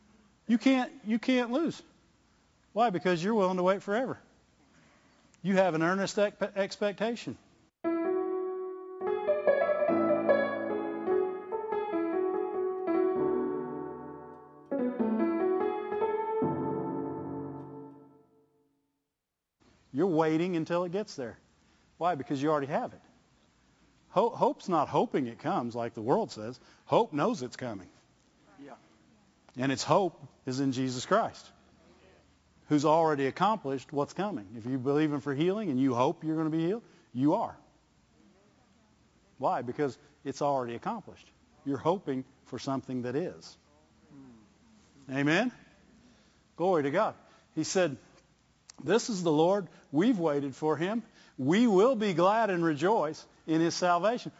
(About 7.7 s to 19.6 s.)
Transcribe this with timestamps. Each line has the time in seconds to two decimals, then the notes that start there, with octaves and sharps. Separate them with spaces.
7.84 E4
8.05 F#4
9.01 F#4
9.07 G#4
9.27 D5
9.47 C#5
9.61 E5
9.68 D5
9.79 D5
9.88 A1 A2 E3 E5
10.09 D5
10.29 C#5
10.70 G#4
11.07 F#4
11.11 G#4
11.52 A4
11.72 G#4
11.92 E4
12.13 F#4
12.34 G#4
12.54 F#4
12.87 E4
12.94 F#4
13.15 E2 D3
14.71 C#4
14.79 B3
14.99 A3
15.19 E4
15.40 F#4
15.60 G#4
15.92 G#4
16.01 A4
16.42 G#1 F#2 C#3 E3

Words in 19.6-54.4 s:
You're waiting until it gets there. Why? Because you already have it. Hope's not hoping it comes like the world says. Hope knows it's coming. Yeah. And its hope is in Jesus Christ, who's already accomplished what's coming. If you believe Him for healing and you hope you're going to be healed, you are. Why? Because it's already accomplished. You're hoping for something that is. Amen? Glory to God. He said, This is the Lord. We've waited for him. We will be glad and rejoice in his salvation.